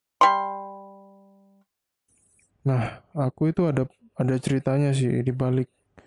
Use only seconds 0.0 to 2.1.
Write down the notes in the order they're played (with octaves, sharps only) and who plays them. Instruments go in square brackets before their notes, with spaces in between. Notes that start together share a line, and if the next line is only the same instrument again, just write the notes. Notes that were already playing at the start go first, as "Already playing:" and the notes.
[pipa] G3 C6